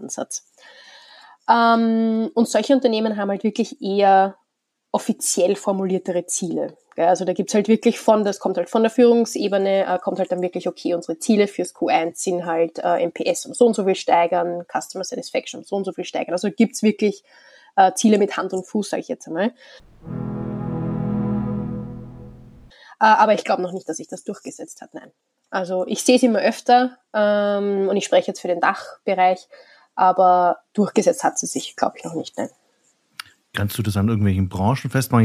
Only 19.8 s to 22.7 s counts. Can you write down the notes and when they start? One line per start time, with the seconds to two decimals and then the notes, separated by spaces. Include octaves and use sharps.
20.06 C#2 B2 E3 G#3 B3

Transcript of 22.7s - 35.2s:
Aber ich glaube noch nicht, dass sich das durchgesetzt hat, nein. Also ich sehe es immer öfter ähm, und ich spreche jetzt für den Dachbereich, aber durchgesetzt hat sie sich, glaube ich, noch nicht, nein. Kannst du das an irgendwelchen Branchen festmachen?